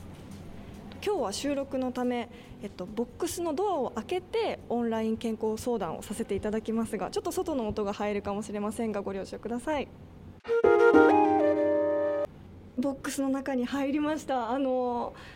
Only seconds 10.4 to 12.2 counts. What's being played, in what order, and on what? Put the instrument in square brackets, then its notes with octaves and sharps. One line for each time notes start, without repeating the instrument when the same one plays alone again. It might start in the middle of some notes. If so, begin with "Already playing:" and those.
[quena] A#4
[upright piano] F4 G#4 [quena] A#4
[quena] A#4
[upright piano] D#4 G4 [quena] A#4
[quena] G#5
G5
D5
D5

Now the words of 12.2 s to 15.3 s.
ボックスの中に入りました。あの